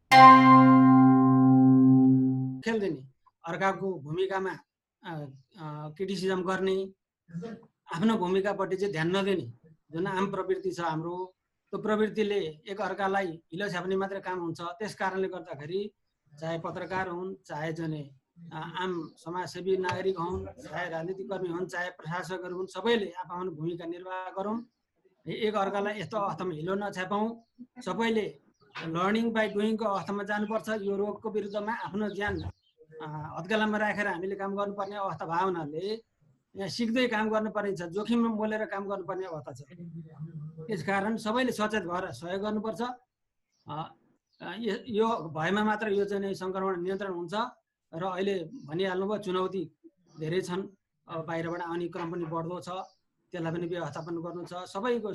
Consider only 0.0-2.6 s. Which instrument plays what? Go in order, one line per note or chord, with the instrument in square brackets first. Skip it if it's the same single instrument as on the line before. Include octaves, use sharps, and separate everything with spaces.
[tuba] C3 [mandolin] C4 F4 C6